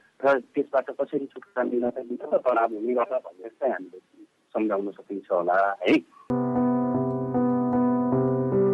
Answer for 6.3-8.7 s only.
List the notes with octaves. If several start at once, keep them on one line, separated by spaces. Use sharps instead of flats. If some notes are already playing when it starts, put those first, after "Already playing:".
Already playing: C3 B3
B3
C3
B3
B3
C3
G3